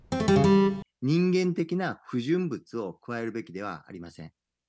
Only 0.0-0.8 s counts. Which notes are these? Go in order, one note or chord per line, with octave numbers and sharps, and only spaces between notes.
C4
A3
G3
C#3
G3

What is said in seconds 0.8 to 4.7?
人間的な不純物を加えるべきではありません。